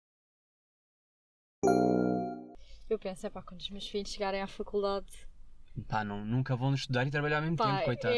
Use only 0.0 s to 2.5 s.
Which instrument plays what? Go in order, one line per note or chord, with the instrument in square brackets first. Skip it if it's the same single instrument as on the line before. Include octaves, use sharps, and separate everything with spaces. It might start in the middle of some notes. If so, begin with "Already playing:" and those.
[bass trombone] B1 [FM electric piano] G4 F5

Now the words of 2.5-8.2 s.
eu penso, é pá, quando os meus filhos chegarem à faculdade, Pá, não, nunca vão estudar e trabalhar ao mesmo pá, tempo, coitados.